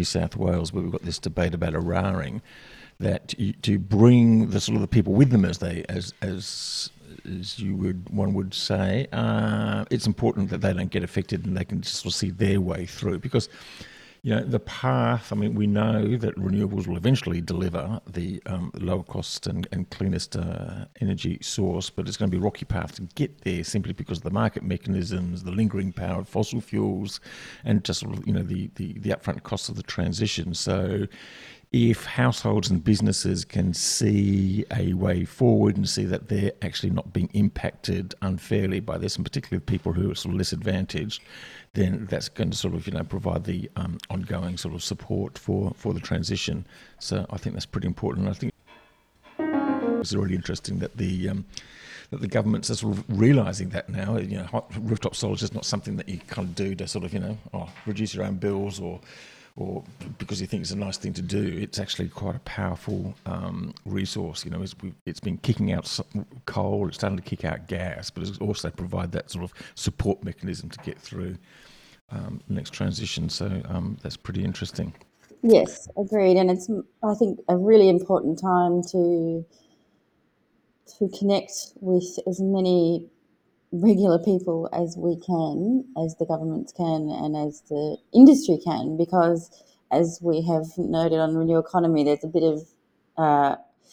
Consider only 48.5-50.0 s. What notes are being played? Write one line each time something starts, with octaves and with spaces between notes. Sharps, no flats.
D#4
C#4
C4
A#3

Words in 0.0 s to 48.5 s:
South Wales where we've got this debate about a Eraring, that to bring the sort of the people with them as they as as as you would one would say, uh, it's important that they don't get affected and they can sort of see their way through because. You know the path. I mean, we know that renewables will eventually deliver the um, lower cost and, and cleanest uh, energy source, but it's going to be a rocky path to get there simply because of the market mechanisms, the lingering power of fossil fuels, and just you know the the, the upfront costs of the transition. So, if households and businesses can see a way forward and see that they're actually not being impacted unfairly by this, and particularly people who are sort of less advantaged, then that's going to sort of you know provide the um, ongoing sort of support for, for the transition. So I think that's pretty important. I think